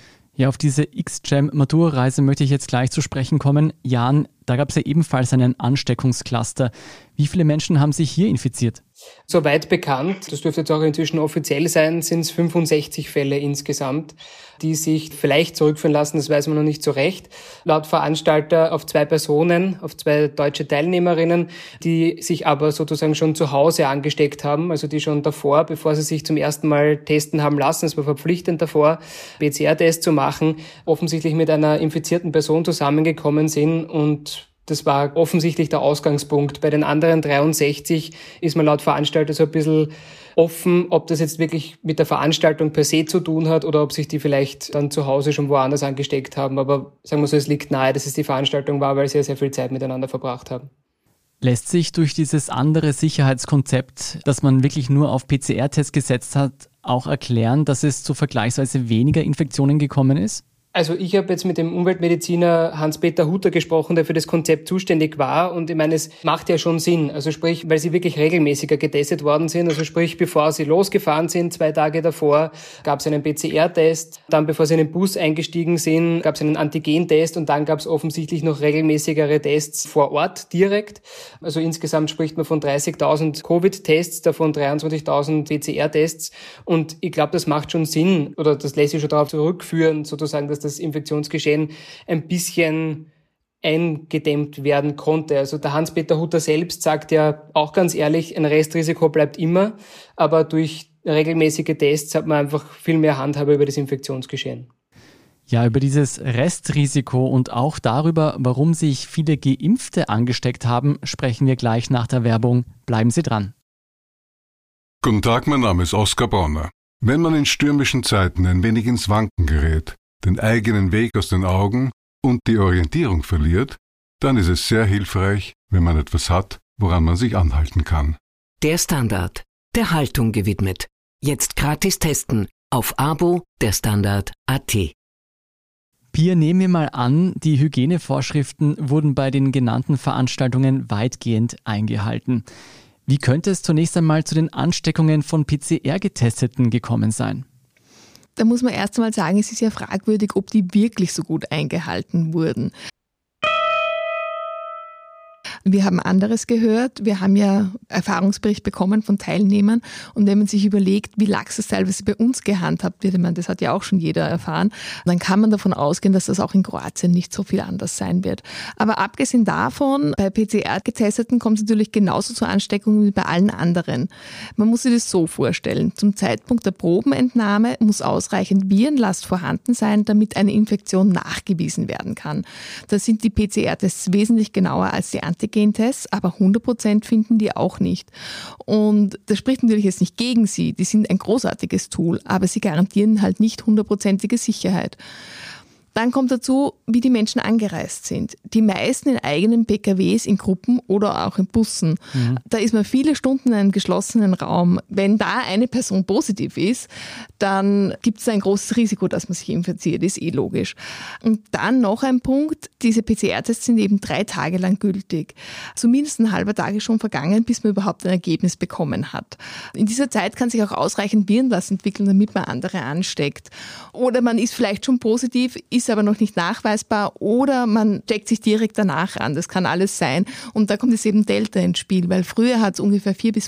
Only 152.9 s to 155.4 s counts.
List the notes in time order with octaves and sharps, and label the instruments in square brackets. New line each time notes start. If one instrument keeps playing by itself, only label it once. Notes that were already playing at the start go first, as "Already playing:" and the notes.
[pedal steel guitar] D#5 E5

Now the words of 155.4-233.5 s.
Wir haben anderes gehört. Wir haben ja Erfahrungsbericht bekommen von Teilnehmern. Und wenn man sich überlegt, wie lax es teilweise bei uns gehandhabt wird, ich meine, das hat ja auch schon jeder erfahren, dann kann man davon ausgehen, dass das auch in Kroatien nicht so viel anders sein wird. Aber abgesehen davon, bei PCR-Getesteten kommt es natürlich genauso zur Ansteckung wie bei allen anderen. Man muss sich das so vorstellen. Zum Zeitpunkt der Probenentnahme muss ausreichend Virenlast vorhanden sein, damit eine Infektion Infektion nachgewiesen werden kann. Da sind die PCR-Tests wesentlich genauer als die Antigen-Tests, aber 100 Prozent finden die auch nicht. Und das spricht natürlich jetzt nicht gegen sie. Die sind ein großartiges Tool, aber sie garantieren halt nicht hundertprozentige Sicherheit. Dann kommt dazu, wie die Menschen angereist sind. Die meisten in eigenen PKWs, in Gruppen oder auch in Bussen. Mhm. Da ist man viele Stunden in einem geschlossenen Raum. Wenn da eine Person positiv ist, dann gibt es ein großes Risiko, dass man sich infiziert, ist eh logisch. Und dann noch ein Punkt, diese PCR-Tests sind eben drei Tage lang gültig. Zumindest ein halber Tag ist schon vergangen, bis man überhaupt ein Ergebnis bekommen hat. In dieser Zeit kann sich auch ausreichend Virenlast entwickeln, damit man andere ansteckt. Oder man ist vielleicht schon positiv, ist ist aber noch nicht nachweisbar oder man steckt sich direkt danach an. Das kann alles sein. Und da kommt es eben Delta ins Spiel, weil früher hat es ungefähr vier bis